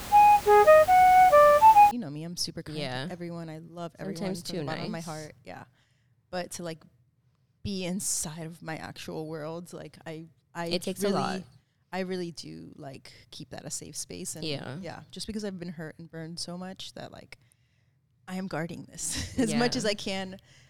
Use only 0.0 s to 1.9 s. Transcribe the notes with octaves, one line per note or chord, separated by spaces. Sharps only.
G#5
G#4
D#5
F#5
D5
A5
G#5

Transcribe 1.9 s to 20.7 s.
You know me, I'm super kind yeah. to everyone. I love everyone Sometimes from the bottom nice. of my heart. Yeah, but to like be inside of my actual world, like I, I it takes really, a lot. I really do like keep that a safe space and yeah, yeah. Just because I've been hurt and burned so much that like I am guarding this as yeah. much as I can